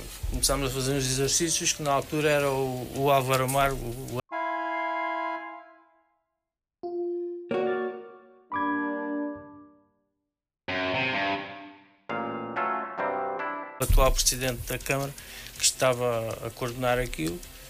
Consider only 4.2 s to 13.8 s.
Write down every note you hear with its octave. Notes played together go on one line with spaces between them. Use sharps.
E4 F5 G#5 C6
F4
A#3 F#4 C#5 D5
D6 F6 A6
G3 A#3 D4 B5 D6 G#6
F#2
C3
G2
A1 A#2 F5
F#3 A3 C#4 F4 A4
G2 C3 F#3 G3 C4
D4 E4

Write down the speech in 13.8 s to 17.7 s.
atual presidente da Câmara, que estava a coordenar aquilo.